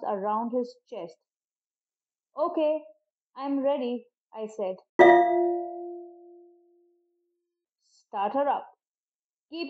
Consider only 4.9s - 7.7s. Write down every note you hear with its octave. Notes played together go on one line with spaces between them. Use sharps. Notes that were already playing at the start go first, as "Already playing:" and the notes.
F4 D5 E5 F5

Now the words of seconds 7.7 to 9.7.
Start her up. Keep